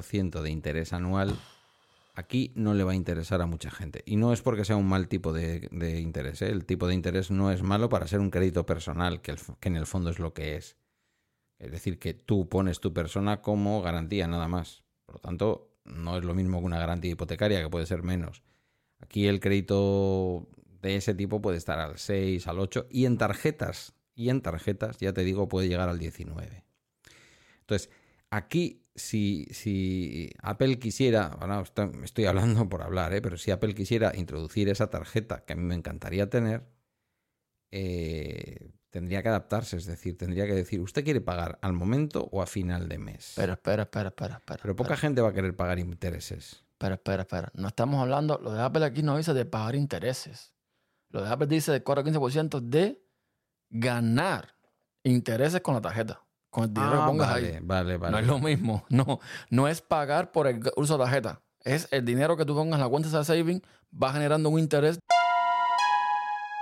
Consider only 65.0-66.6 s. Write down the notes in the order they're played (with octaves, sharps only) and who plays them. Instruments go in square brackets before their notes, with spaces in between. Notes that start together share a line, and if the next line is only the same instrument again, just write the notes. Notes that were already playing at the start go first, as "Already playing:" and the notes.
[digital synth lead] F5 [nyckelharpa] A#5 B5
[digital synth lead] G#5